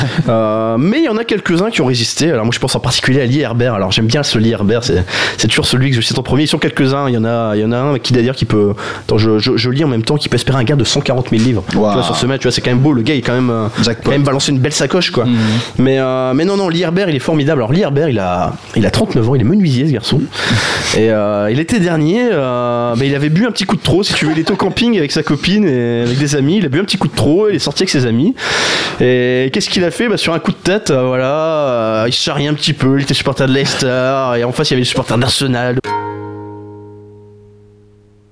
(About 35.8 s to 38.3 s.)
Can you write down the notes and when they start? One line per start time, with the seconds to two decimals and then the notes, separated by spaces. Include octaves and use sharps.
35.84 G#2 A#4 C6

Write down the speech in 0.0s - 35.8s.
Euh, mais il y en a quelques-uns qui ont résisté. Alors moi, je pense en particulier à Lee Herbert. Alors j'aime bien ce Lee Herbert, c'est, c'est toujours celui que je cite en premier. Ils sont quelques-uns. Il y en a, il y en a un qui d'ailleurs qui peut. Attends, je, je, je lis en même temps qui peut espérer un gain de 140 000 livres. Tu vois, sur ce match, tu vois, c'est quand même beau. Le gars, il est quand même, euh, quand même balancé une belle sacoche, quoi. Mhm. Mais, euh, mais non, non, Lee Herbert, il est formidable. Alors Lee Herbert, il a, il a 39 ans, il est menuisier, ce garçon. Et euh, il était dernier, euh, mais il avait bu un petit coup de trop. Si tu veux, il était au camping avec sa copine et avec des amis. Il a bu un petit coup de trop, il est sorti avec ses amis. Et qu'est-ce qu'il a fait? Bah, Sur un coup de tête, voilà, euh, il se charriait un petit peu. Il était supporter de Leicester et en face, il y avait les supporters d'Arsenal, de